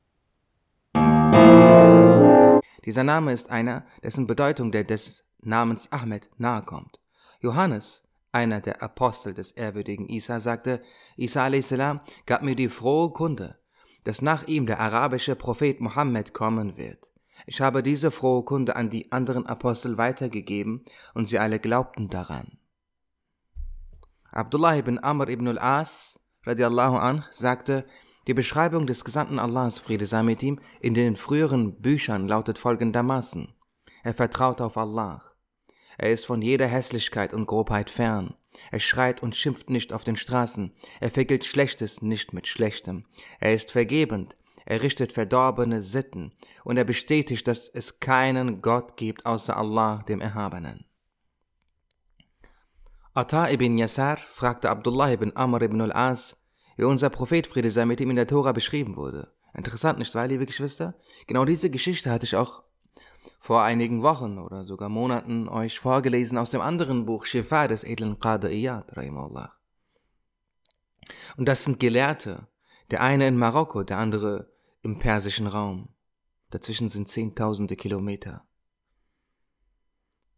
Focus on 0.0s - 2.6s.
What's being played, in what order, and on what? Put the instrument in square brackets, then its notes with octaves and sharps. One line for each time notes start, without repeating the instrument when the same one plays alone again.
[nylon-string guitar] D#2
[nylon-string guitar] A#2 F3 [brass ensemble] E4
[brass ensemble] F2 A2 E3
C4 D4 G#4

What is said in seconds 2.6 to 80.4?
Dieser Name ist einer, dessen Bedeutung der des Namens Ahmed nahe kommt. Johannes einer der Apostel des ehrwürdigen Isa sagte, Isa a.s. gab mir die frohe Kunde, dass nach ihm der arabische Prophet Mohammed kommen wird. Ich habe diese frohe Kunde an die anderen Apostel weitergegeben und sie alle glaubten daran. Abdullah ibn Amr ibn al-As radiallahu anh sagte, die Beschreibung des Gesandten Allahs, Friede sei mit ihm, in den früheren Büchern lautet folgendermaßen. Er vertraut auf Allah. Er ist von jeder Hässlichkeit und Grobheit fern. Er schreit und schimpft nicht auf den Straßen. Er vergilt Schlechtes nicht mit Schlechtem. Er ist vergebend. Er richtet verdorbene Sitten. Und er bestätigt, dass es keinen Gott gibt außer Allah, dem Erhabenen. Atta ibn Yasar fragte Abdullah ibn Amr ibn al-As, wie unser Prophet Friede sei mit ihm in der Tora beschrieben wurde. Interessant, nicht wahr, liebe Geschwister? Genau diese Geschichte hatte ich auch vor einigen Wochen oder sogar Monaten euch vorgelesen aus dem anderen Buch Shifa des edlen Qadr Iyad, Rahimullah. Und das sind Gelehrte, der eine in Marokko, der andere im persischen Raum. Dazwischen sind zehntausende Kilometer.